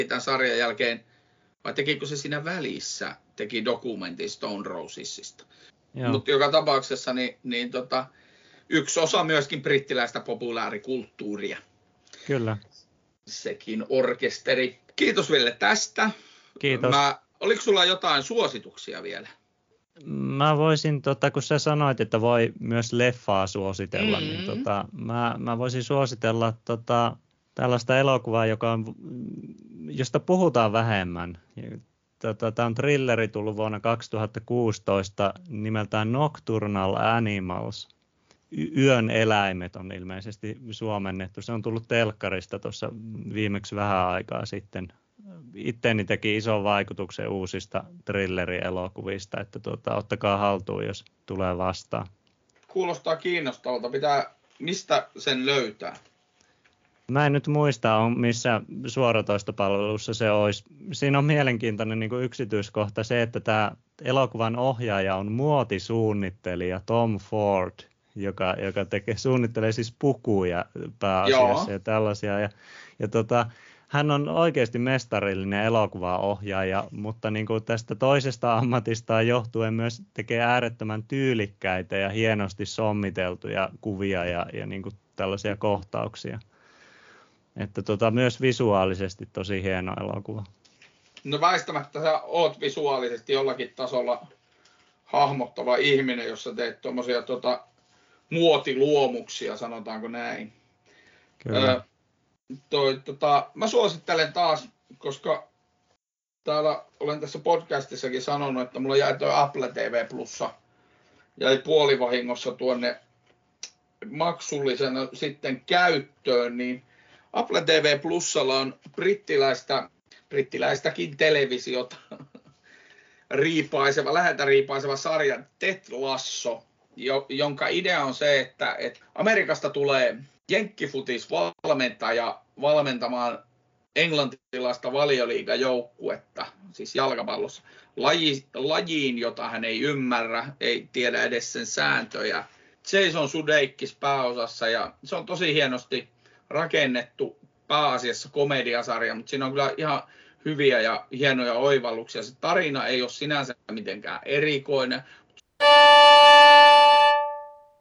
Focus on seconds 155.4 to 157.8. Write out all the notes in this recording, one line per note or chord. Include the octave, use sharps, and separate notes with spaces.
D5 A5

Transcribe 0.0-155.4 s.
tämän sarjan jälkeen, vai tekikö se siinä välissä, teki dokumentin Stone Rosesista. Mutta joka tapauksessa niin, niin tota, yksi osa myöskin brittiläistä populaarikulttuuria. Kyllä. Sekin orkesteri. Kiitos Ville tästä. Kiitos. Mä, oliko sulla jotain suosituksia vielä? Mä voisin, tota, kun sä sanoit, että voi myös leffaa suositella, niin mm-hmm. niin tota, mä, mä voisin suositella tota, tällaista elokuvaa, joka on, josta puhutaan vähemmän. Tota, Tämä on thrilleri tullut vuonna 2016 nimeltään Nocturnal Animals. Yön eläimet on ilmeisesti suomennettu. Se on tullut telkkarista tuossa viimeksi vähän aikaa sitten itteeni teki ison vaikutuksen uusista thrillerielokuvista, että tuota, ottakaa haltuun, jos tulee vastaan. Kuulostaa kiinnostavalta. Pitää, mistä sen löytää? Mä en nyt muista, on missä suoratoistopalvelussa se olisi. Siinä on mielenkiintoinen niin kuin yksityiskohta se, että tämä elokuvan ohjaaja on muotisuunnittelija Tom Ford, joka, joka tekee, suunnittelee siis pukuja pääasiassa Joo. ja tällaisia. Ja, ja tota, hän on oikeasti mestarillinen elokuvaohjaaja, mutta niin kuin tästä toisesta ammatistaan johtuen myös tekee äärettömän tyylikkäitä ja hienosti sommiteltuja kuvia ja, ja niin kuin tällaisia kohtauksia. Että tota, myös visuaalisesti tosi hieno elokuva. No väistämättä sä oot visuaalisesti jollakin tasolla hahmottava ihminen, jos sä teet tuommoisia tota, muotiluomuksia, sanotaanko näin. Kyllä. Ö, toi, tota, mä suosittelen taas, koska täällä olen tässä podcastissakin sanonut, että mulla jäi tuo Apple TV Plussa, jäi puolivahingossa tuonne maksullisena sitten käyttöön, niin Apple TV Plusalla on brittiläistä, brittiläistäkin televisiota riipaiseva, läheltä riipaiseva sarja Ted Lasso, jo, jonka idea on se, että, että Amerikasta tulee jenkkifutis valmentaja valmentamaan englantilaista valioliigajoukkuetta, siis jalkapallossa, laji, lajiin, jota hän ei ymmärrä, ei tiedä edes sen sääntöjä. Jason Sudeikis pääosassa ja se on tosi hienosti rakennettu pääasiassa komediasarja, mutta siinä on kyllä ihan hyviä ja hienoja oivalluksia. Se tarina ei ole sinänsä mitenkään erikoinen, mutta